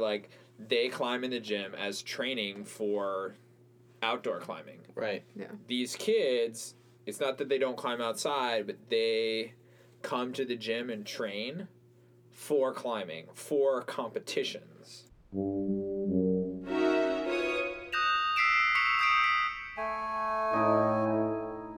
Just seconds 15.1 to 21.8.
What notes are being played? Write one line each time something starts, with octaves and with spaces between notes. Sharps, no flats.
G2
G3
F#2
C#4 D#4 F#4 A#4 E5
F4 B4 C#5 D#6
D#6 F#6 G6 A#6 E7 F7
E6 B6 C7 D7 E7
C#6 B6 C#7 F7
D#6 E6 G6 C7 D7
B6
A3 G#5
A2 D#4 E4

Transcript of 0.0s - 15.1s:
Like, they climb in the gym as training for outdoor climbing. Right. yeah. These kids, it's not that they don't climb outside, but they come to the gym and train for climbing, for competitions.